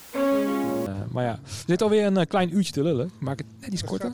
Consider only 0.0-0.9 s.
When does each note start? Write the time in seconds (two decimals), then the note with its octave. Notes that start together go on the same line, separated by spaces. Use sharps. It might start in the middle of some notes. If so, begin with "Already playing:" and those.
0.15 C#4 C#5
0.31 G#3
0.47 F4
0.63 A#2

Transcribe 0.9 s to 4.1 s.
maar ja, we zitten alweer een klein uurtje te lullen. Maak het net iets korter.